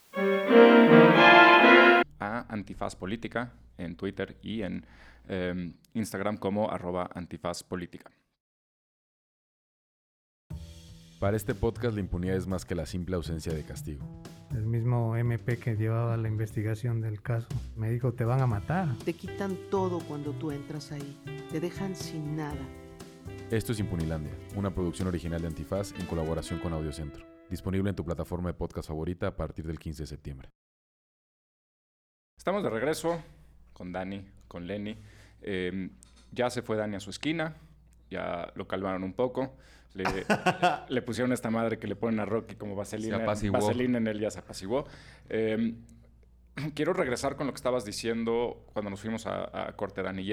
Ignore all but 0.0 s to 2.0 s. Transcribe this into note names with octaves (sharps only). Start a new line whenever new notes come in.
G3 C#5
A#3 C4 D4 E4 A#4
D#3 F3 A#3 D#4 E4
E4 F4 D5 G#5 A5 C6
A#3 C4 F4 B4 E5 G#5